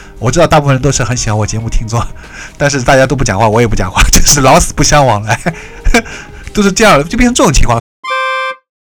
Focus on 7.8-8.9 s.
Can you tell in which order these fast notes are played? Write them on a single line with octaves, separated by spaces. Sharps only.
C6 D6 C5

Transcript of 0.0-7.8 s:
我知道大部分人都是很喜欢我节目听众，但是大家都不讲话，我也不讲话， 就是老死不相往来，都是这样，就变成这种情况。